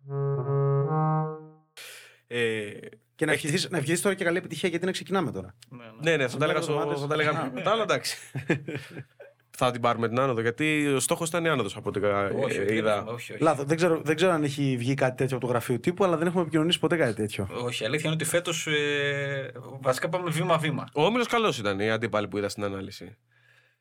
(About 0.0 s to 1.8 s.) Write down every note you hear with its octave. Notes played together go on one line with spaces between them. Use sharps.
C#3
B2
C#3
D#3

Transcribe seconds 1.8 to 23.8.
Ε, Και να ευχηθείς, να ευχηθείς τώρα και καλή επιτυχία γιατί να ξεκινάμε τώρα. Ναι, ναι. ναι, ναι, θα τα έλεγα, στο, εβδομάδες. θα τα έλεγα Α. μετά, αλλά εντάξει. θα την πάρουμε την άνοδο, γιατί ο στόχος ήταν η άνοδος από ό,τι κα- Όχι, ε, όχι, είδα. όχι, όχι. Λάθος. Δεν ξέρω, δεν ξέρω αν έχει βγει κάτι τέτοιο από το γραφείο τύπου, αλλά δεν έχουμε επικοινωνήσει ποτέ κάτι τέτοιο. Όχι, η αλήθεια είναι ότι φέτος ε, βασικά πάμε βήμα-βήμα. Ο Όμιλος καλός ήταν οι αντίπαλοι που είδα στην ανάλυση.